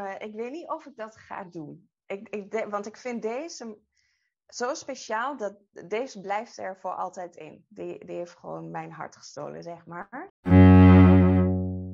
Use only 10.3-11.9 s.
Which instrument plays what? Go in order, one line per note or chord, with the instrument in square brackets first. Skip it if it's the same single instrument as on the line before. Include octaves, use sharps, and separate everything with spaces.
[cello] F#2 F#3